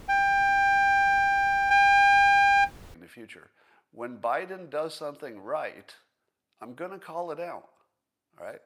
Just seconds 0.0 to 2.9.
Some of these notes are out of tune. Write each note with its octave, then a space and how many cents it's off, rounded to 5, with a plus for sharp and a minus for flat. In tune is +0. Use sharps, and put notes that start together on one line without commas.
G5 +20
G5 +35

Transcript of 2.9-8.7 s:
in the future. When Biden does something right, I'm going to call it out. All right?